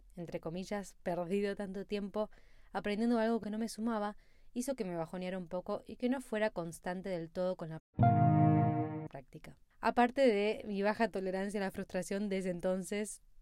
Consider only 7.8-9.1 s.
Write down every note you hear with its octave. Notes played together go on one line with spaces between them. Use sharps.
G#2 B2 D#3 F5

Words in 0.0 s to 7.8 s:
entre comillas, perdido tanto tiempo aprendiendo algo que no me sumaba, hizo que me bajoneara un poco y que no fuera constante del todo con la